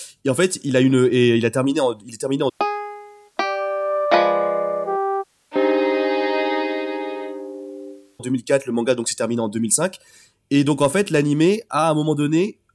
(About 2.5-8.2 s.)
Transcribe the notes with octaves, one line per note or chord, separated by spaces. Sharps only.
G#4
G4 D5
F3 G#3 B4
G4
D4 D#4 G4 G#4 C5